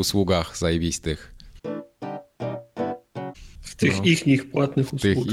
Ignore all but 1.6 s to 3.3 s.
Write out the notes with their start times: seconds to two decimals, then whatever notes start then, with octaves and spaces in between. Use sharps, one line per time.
1.64 E3 A3 D4
2.02 D3 G3 C4 D#4 G4
2.40 E2 B2 G3 C4 D#4
2.77 G2 D3 G3 B3 E4
3.15 C#3 F#3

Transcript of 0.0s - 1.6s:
usługach zajebistych.